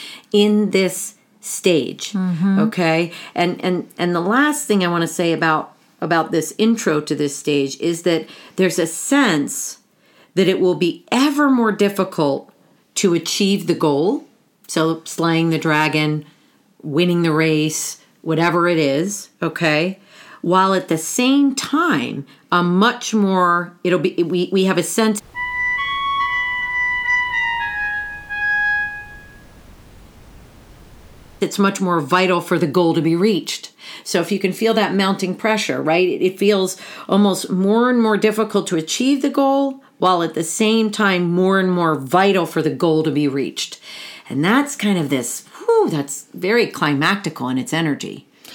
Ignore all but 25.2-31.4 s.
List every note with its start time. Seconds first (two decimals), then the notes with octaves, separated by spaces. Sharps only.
25.36 B5
25.78 C#6
26.20 B5
26.62 B5
27.04 B5
27.32 A#5
27.60 G#5
28.30 G#5